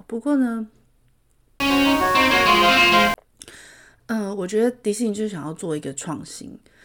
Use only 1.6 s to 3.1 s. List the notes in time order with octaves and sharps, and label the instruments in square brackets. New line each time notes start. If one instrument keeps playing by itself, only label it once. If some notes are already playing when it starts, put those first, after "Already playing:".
Already playing: [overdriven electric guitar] C#4
[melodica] F#4 C5
D#4
F#4 C#5
[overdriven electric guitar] C4 [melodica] D#4
[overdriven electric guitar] A#3 [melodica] F#4 C#5
[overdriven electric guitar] G#3 [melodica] F4
[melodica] C5 F5
[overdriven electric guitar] C4
[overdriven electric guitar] A#3 [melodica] F4
[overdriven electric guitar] G#3 [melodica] C5 F5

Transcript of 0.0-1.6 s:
不过呢，